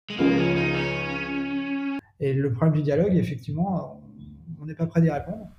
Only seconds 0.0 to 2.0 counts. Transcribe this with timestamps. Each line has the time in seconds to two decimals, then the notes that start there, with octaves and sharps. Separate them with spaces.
0.10 G#3
0.18 C#2 C#3 F3 A#3
0.38 C#4
0.56 D#4
0.75 C#4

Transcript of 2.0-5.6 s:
Et le problème du dialogue, effectivement, on n'est pas prêt d'y répondre.